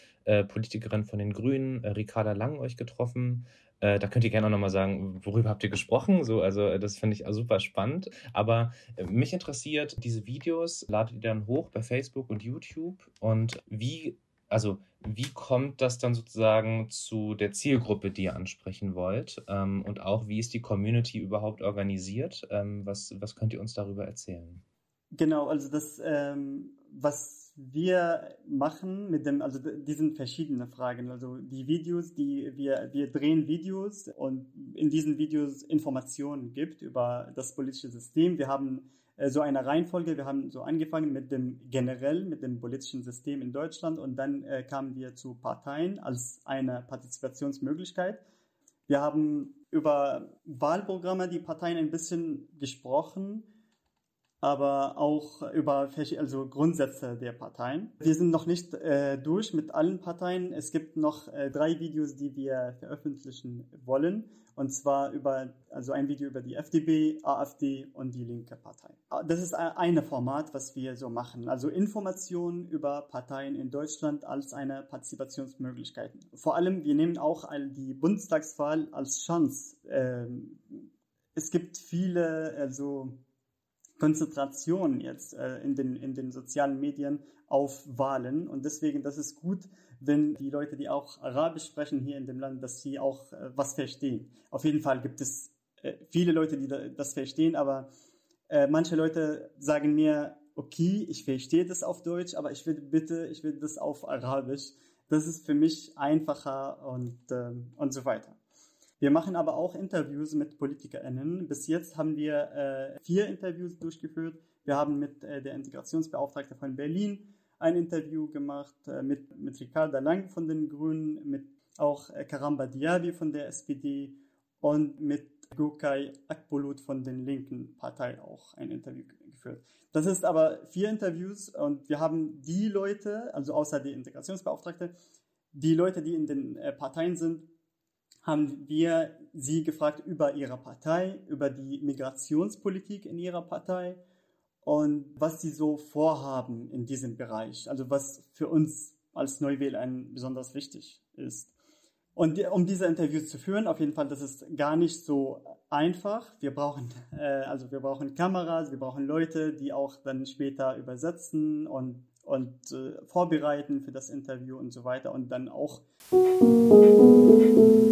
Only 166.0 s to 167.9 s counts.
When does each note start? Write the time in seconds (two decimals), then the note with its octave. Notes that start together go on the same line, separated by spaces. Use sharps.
166.12 F#4
166.41 A#3
166.71 G#3
166.99 B3
167.28 A3
167.57 A3